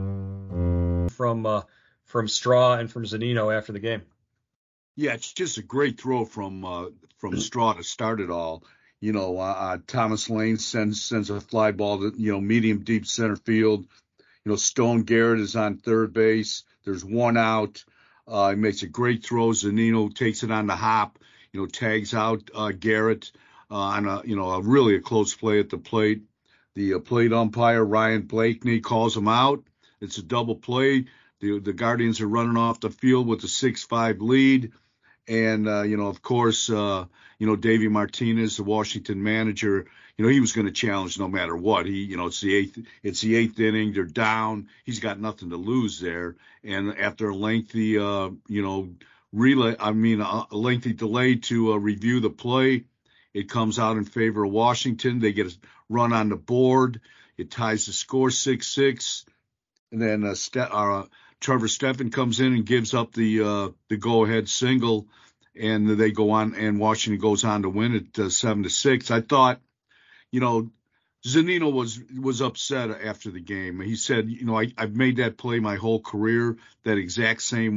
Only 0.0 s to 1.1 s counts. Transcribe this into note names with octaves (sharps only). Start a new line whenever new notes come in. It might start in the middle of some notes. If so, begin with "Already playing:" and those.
Already playing: G2
F2